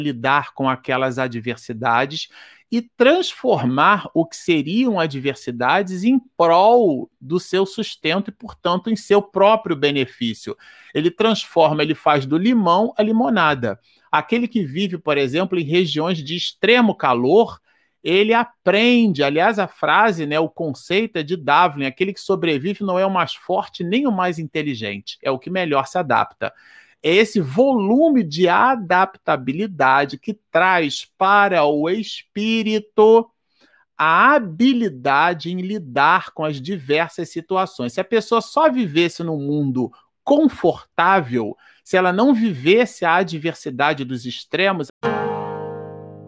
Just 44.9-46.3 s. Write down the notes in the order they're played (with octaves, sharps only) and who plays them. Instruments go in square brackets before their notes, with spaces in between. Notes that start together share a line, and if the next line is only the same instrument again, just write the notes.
[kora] G#2 D#3 A#3